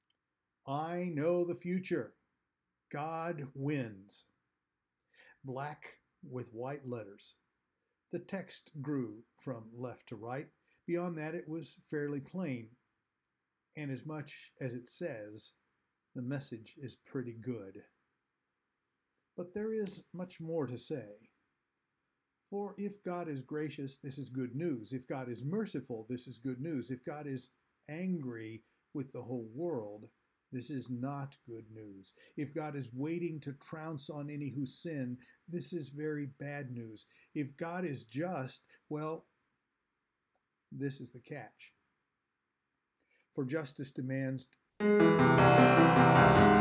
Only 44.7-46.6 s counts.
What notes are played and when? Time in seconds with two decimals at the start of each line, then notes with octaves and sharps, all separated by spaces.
44.80 G#3
45.00 E3
45.19 C3
45.38 C2
45.58 C4
45.77 E3
45.96 C3
46.15 C#2
46.35 G#2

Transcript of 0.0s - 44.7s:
I know the future. God wins. Black with white letters. The text grew from left to right. Beyond that, it was fairly plain. And as much as it says, the message is pretty good. But there is much more to say. For if God is gracious, this is good news. If God is merciful, this is good news. If God is angry with the whole world, this is not good news. If God is waiting to trounce on any who sin, this is very bad news. If God is just, well, this is the catch. For justice demands